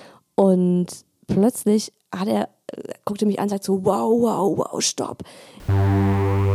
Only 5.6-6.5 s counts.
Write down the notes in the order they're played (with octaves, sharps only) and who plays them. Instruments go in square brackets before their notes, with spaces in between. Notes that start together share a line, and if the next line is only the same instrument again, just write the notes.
[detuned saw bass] G2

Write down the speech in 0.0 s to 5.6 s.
Und plötzlich hat er, äh, guckte mich an und sagt so, wow, wow, wow, stopp.